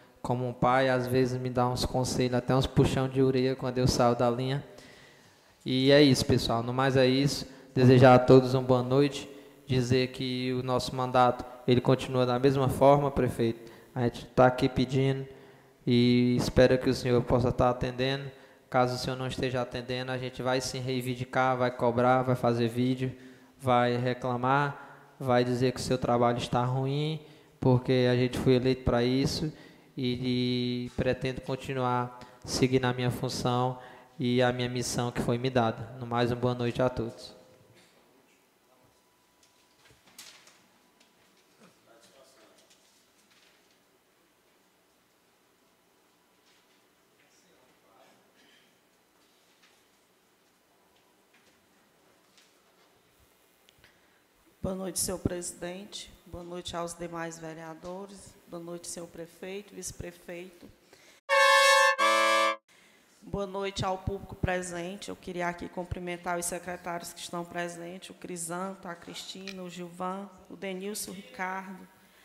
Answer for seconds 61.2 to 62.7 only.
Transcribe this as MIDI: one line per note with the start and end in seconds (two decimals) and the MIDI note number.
61.31 61.90 72
61.31 61.90 73
61.31 61.90 81
61.99 62.51 57
61.99 62.51 64
61.99 62.51 73
61.99 62.51 74
61.99 62.51 84
61.99 62.51 86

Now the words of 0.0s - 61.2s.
como um pai. Às vezes me dá uns conselhos, até uns puxão de orelha quando eu saio da linha. E é isso, pessoal. No mais é isso. Desejar a todos uma boa noite. Dizer que o nosso mandato ele continua da mesma forma, prefeito a gente está aqui pedindo e espero que o senhor possa estar tá atendendo. Caso o senhor não esteja atendendo, a gente vai se reivindicar, vai cobrar, vai fazer vídeo, vai reclamar, vai dizer que o seu trabalho está ruim, porque a gente foi eleito para isso e, e pretendo continuar seguindo a minha função e a minha missão que foi me dada. No mais, uma boa noite a todos. Boa noite, senhor presidente. Boa noite aos demais vereadores. Boa noite, senhor prefeito, vice-prefeito.